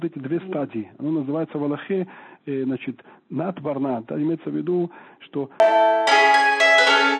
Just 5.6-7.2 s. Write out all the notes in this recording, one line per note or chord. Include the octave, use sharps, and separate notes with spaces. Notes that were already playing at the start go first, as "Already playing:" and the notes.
Already playing: A3 E4 A4
C#4 E4 G#4 B5
G#5
E5
B4
C#4 G#4 A4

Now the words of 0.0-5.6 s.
эти две стадии. Оно называется в Аллахе, э, значит, надварна. Да, имеется в виду, что